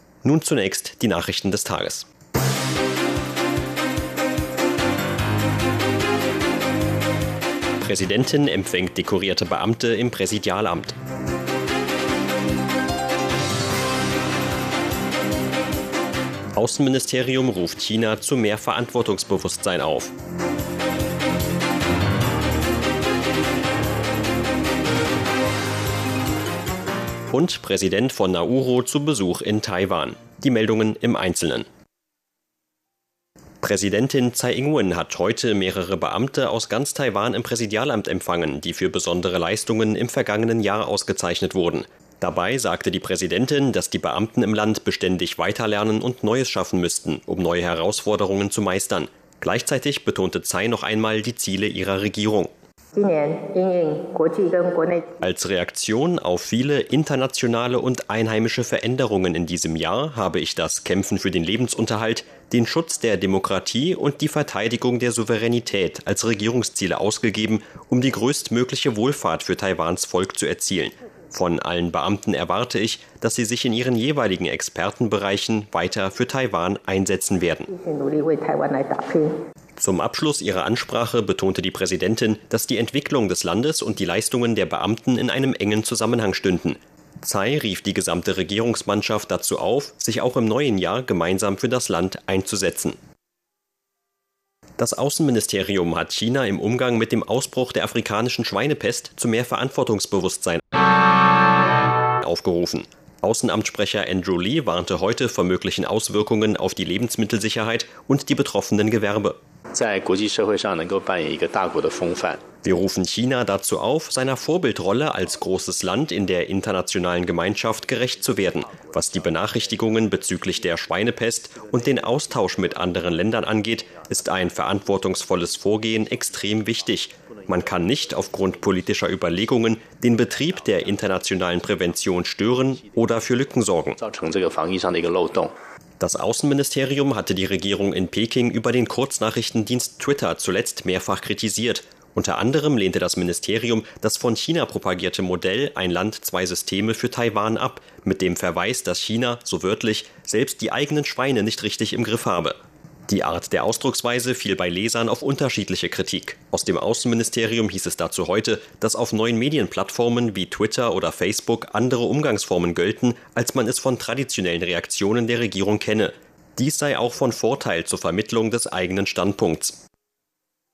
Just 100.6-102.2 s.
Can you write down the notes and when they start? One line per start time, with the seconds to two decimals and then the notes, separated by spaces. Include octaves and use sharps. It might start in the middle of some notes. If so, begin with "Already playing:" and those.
100.74 C2 F#3 G3 A4 A5
101.65 B2 A4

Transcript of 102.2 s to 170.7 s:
aufgerufen. Außenamtssprecher Andrew Lee warnte heute vor möglichen Auswirkungen auf die Lebensmittelsicherheit und die betroffenen Gewerbe. Wir rufen China dazu auf, seiner Vorbildrolle als großes Land in der internationalen Gemeinschaft gerecht zu werden, was die Benachrichtigungen bezüglich der Schweinepest und den Austausch mit anderen Ländern angeht, ist ein verantwortungsvolles Vorgehen extrem wichtig. Man kann nicht aufgrund politischer Überlegungen den Betrieb der internationalen Prävention stören oder für Lücken sorgen. Das Außenministerium hatte die Regierung in Peking über den Kurznachrichtendienst Twitter zuletzt mehrfach kritisiert. Unter anderem lehnte das Ministerium das von China propagierte Modell Ein Land, zwei Systeme für Taiwan ab, mit dem Verweis, dass China, so wörtlich, selbst die eigenen Schweine nicht richtig im Griff habe. Die Art der Ausdrucksweise fiel bei Lesern auf unterschiedliche Kritik. Aus dem Außenministerium hieß es dazu heute, dass auf neuen Medienplattformen wie Twitter oder Facebook andere Umgangsformen gelten, als man es von traditionellen Reaktionen der Regierung kenne. Dies sei auch von Vorteil zur Vermittlung des eigenen Standpunkts.